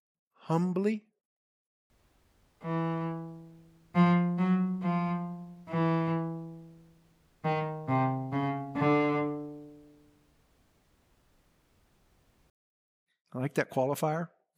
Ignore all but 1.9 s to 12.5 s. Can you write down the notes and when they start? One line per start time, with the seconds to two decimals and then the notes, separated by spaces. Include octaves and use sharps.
2.64 E3
3.95 F3
4.38 F#3
4.82 F3
5.70 E3
7.44 D#3
7.88 C3
8.32 C#3
8.76 D3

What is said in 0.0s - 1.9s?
humbly,